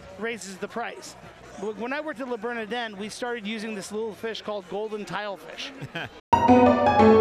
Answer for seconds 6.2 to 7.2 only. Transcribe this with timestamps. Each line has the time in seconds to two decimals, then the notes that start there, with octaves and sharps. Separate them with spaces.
6.33 A#5
6.48 B3
6.66 D5
6.86 G#5
6.99 A3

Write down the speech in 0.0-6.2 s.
raises the price. When I worked at Le Bernardin, we started using this little fish called golden tilefish.